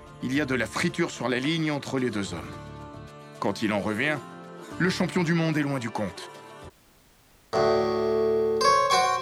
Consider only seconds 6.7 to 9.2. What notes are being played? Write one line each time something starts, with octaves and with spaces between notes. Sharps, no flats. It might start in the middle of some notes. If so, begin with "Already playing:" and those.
D2 A2
C5 C#5
F#4 C5 G5 C#6